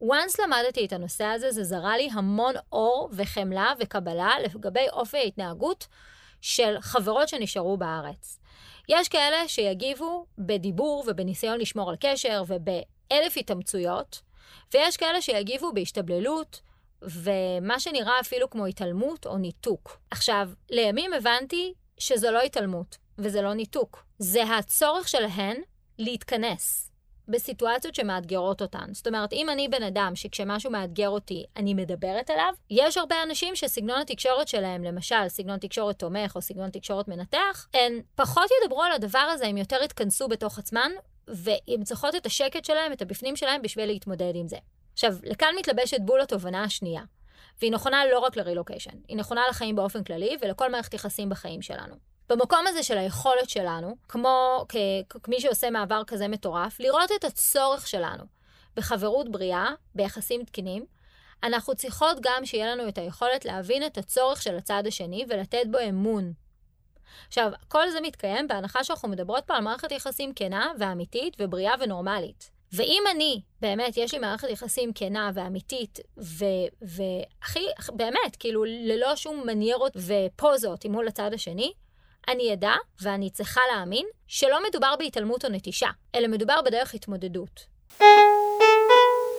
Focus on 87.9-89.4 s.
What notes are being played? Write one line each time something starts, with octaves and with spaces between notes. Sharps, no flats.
G#4
A4
B4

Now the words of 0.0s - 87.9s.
once למדתי את הנושא הזה, זה זרה לי המון אור וחמלה וקבלה לגבי אופי ההתנהגות של חברות שנשארו בארץ. יש כאלה שיגיבו בדיבור ובניסיון לשמור על קשר ובאלף התאמצויות, ויש כאלה שיגיבו בהשתבללות, ומה שנראה אפילו כמו התעלמות או ניתוק. עכשיו, לימים הבנתי שזו לא התעלמות וזה לא ניתוק, זה הצורך שלהן להתכנס. בסיטואציות שמאתגרות אותן. זאת אומרת, אם אני בן אדם שכשמשהו מאתגר אותי, אני מדברת עליו, יש הרבה אנשים שסגנון התקשורת שלהם, למשל, סגנון תקשורת תומך או סגנון תקשורת מנתח, הן פחות ידברו על הדבר הזה, הם יותר יתכנסו בתוך עצמן, והן צריכות את השקט שלהם, את הבפנים שלהם, בשביל להתמודד עם זה. עכשיו, לכאן מתלבשת בול התובנה השנייה, והיא נכונה לא רק לרילוקיישן, היא נכונה לחיים באופן כללי ולכל מערכת יחסים בחיים שלנו. במקום הזה של היכולת שלנו, כמו כמי שעושה מעבר כזה מטורף, לראות את הצורך שלנו בחברות בריאה, ביחסים תקינים, אנחנו צריכות גם שיהיה לנו את היכולת להבין את הצורך של הצד השני ולתת בו אמון. עכשיו, כל זה מתקיים בהנחה שאנחנו מדברות פה על מערכת יחסים כנה ואמיתית ובריאה ונורמלית. ואם אני, באמת, יש לי מערכת יחסים כנה ואמיתית, והכי, באמת, כאילו, ללא שום מניירות ופוזות עם מול הצד השני, אני אדע, ואני צריכה להאמין, שלא מדובר בהתעלמות או נטישה, אלא מדובר בדרך התמודדות.